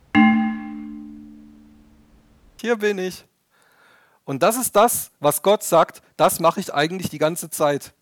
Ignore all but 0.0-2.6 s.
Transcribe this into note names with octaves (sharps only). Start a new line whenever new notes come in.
A3 D4 G5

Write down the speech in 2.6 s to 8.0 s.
hier bin ich. Und das ist das, was Gott sagt, das mache ich eigentlich die ganze Zeit.